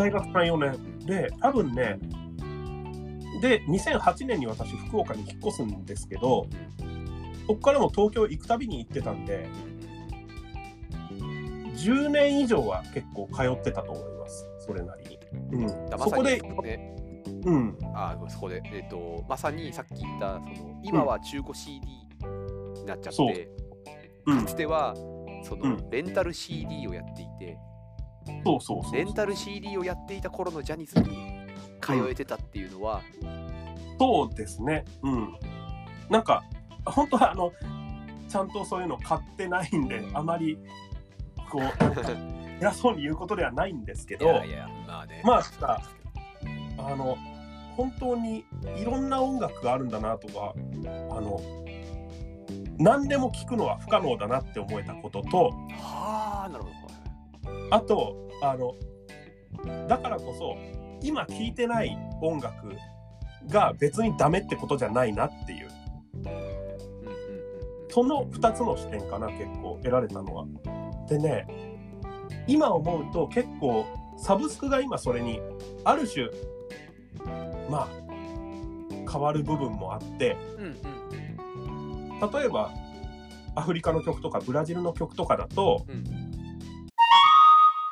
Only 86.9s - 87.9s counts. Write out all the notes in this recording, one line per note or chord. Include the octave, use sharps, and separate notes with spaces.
A#5
C#6
D#6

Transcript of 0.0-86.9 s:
大学3、4年。うん。で多分ね で2008年に私福岡に引っ越すんですけど そこからも東京行くたびに行ってたんで 10年以上は結構通ってたと思います。それなり。に、うん、だまさにそこで、ね、うん、あーそこで、えっと、まさにさっき言った、その今は中古 CD になっちゃって、うん。かつてはその、うん。レンタル CD をやっていて、そうそうそうレンタル CD をやっていた頃のジャニスに 通えてたっていうのは、そうですね。うん。なんか本当はあのちゃんとそういうの買ってないんであまりこう偉そうに言うことではないんですけどいやいや、まあね。まあそうですけど。あの本当にいろんな音楽があるんだなとかあの何でも聴くのは不可能だなって思えたこととはあ、なるほど。あとあのだからこそ今聴いてない音楽が別にダメってことじゃないなっていう その2つの視点かな結構得られたのは。でね今思うと結構サブスクが今それにある種まあ変わる部分もあってうんうん例えばアフリカの曲とかブラジルの曲とかだと、うん